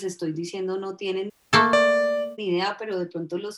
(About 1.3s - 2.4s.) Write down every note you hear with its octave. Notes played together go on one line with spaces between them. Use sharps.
A3 A#3 A4
D5